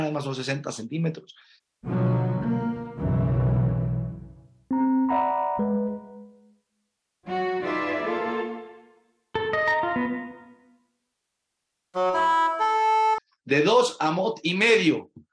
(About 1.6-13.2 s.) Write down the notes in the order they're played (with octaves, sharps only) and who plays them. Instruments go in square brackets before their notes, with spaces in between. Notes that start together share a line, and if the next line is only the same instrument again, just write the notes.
[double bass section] B2 D3 F3 F#3
A#3
B1 F#2 C#3 E3
[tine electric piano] C4 A#5
D5 E5 F#5 A#5 B5
G#3 B4
[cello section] F#3 F#4
D#4 F4 G#4 B4 D5 E5
A#3 F4 A4
[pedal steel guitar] A4
D#5
A#5
F4
B3
[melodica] F#3
E4
A4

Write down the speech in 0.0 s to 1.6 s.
además son 60 centímetros,